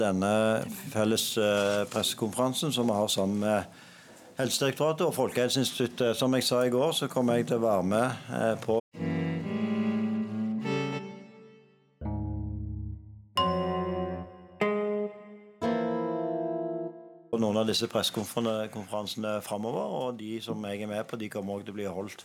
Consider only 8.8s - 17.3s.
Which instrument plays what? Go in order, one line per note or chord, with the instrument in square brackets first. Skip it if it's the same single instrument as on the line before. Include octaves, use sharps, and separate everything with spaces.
[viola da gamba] F#2 E3 A#3
A2 G3 G#3
A2
C#3 G3 A4
[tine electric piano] D2 G#2
[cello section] F2 [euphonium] F#3 [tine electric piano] C#5 F#5 [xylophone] C6
[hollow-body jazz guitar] G#3
[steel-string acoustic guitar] E3 F3 A#3 E4